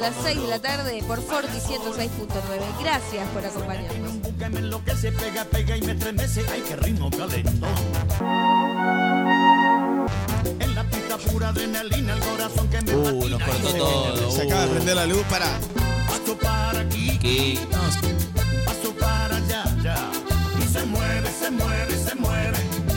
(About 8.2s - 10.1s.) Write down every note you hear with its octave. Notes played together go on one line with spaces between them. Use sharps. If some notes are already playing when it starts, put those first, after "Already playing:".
Already playing: F#3 A#3 C#4
A#5
F#3 A#3 C#4 F#5
A#5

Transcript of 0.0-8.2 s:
a las 6 de la tarde por Forti 106.9. Gracias por acompañarnos. Que me enloquece, pega, pega y me estremece. Ay, qué ritmo calentón.